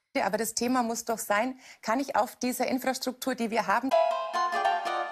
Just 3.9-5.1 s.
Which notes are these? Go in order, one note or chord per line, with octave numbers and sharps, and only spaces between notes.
E5 F5 G#5 B5
C5
F4 F#5 C6
F4 G#4 D5 G5
F#4 F5 G5 A5
F4 D5 D#5 F#5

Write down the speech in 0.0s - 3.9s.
Ja, Aber das Thema muss doch sein, kann ich auf dieser Infrastruktur, die wir haben,